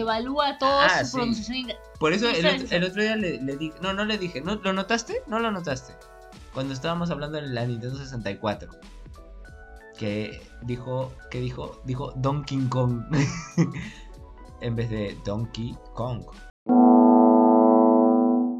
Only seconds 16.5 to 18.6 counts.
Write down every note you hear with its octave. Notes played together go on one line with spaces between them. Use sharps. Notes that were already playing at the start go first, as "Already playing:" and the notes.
A2 B3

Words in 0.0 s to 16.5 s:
evalúa toda Ah, su sí. pronunciación inglés. Por eso el, otro- sí. el otro día le, le dije. No, no le dije. ¿No, ¿Lo notaste? No lo notaste. Cuando estábamos hablando de la Nintendo 64. Que dijo. ¿Qué dijo? Dijo Donkey Kong. en vez de Donkey Kong.